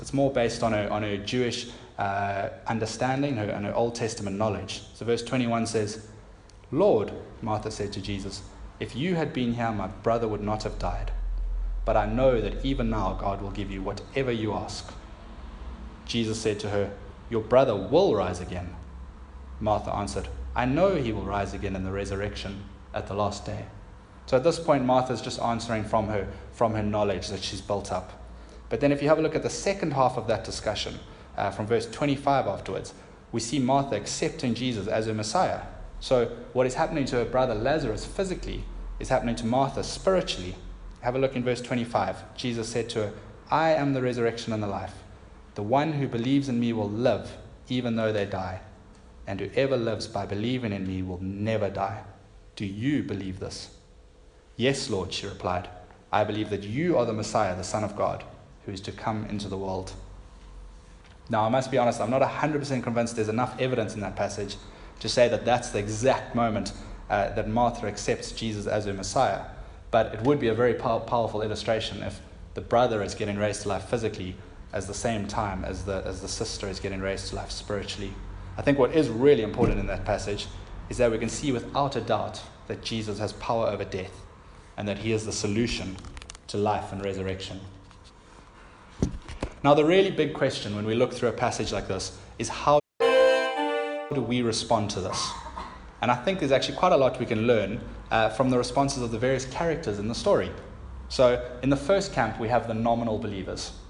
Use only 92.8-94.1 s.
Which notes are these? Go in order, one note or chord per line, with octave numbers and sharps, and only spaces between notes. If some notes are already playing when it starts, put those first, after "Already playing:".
C4 E4 A#4 C5 G5 F#7
D4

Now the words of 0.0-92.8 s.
It's more based on her, on her Jewish uh, understanding her, and her Old Testament knowledge. So verse 21 says, Lord, Martha said to Jesus, if you had been here, my brother would not have died. But I know that even now God will give you whatever you ask. Jesus said to her, Your brother will rise again. Martha answered, I know he will rise again in the resurrection at the last day. So at this point, Martha's just answering from her, from her knowledge that she's built up. But then if you have a look at the second half of that discussion, uh, from verse 25 afterwards, we see Martha accepting Jesus as her Messiah. So what is happening to her brother Lazarus physically is happening to Martha spiritually. Have a look in verse 25. Jesus said to her, I am the resurrection and the life. The one who believes in me will live even though they die and whoever lives by believing in me will never die. Do you believe this? Yes, Lord, she replied. I believe that you are the Messiah, the Son of God, who is to come into the world. Now, I must be honest, I'm not 100% convinced there's enough evidence in that passage to say that that's the exact moment uh, that Martha accepts Jesus as her Messiah. But it would be a very pow- powerful illustration if the brother is getting raised to life physically at the same time as the, as the sister is getting raised to life spiritually. I think what is really important in that passage is that we can see without a doubt that Jesus has power over death and that he is the solution to life and resurrection. Now, the really big question when we look through a passage like this is how